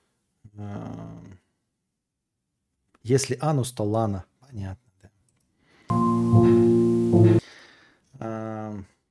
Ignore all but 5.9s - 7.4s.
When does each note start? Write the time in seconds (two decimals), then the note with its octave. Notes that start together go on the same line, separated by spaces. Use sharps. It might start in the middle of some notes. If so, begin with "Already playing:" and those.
Already playing: A#2 F3 C6
6.32 A#2 F3
7.12 A2 F3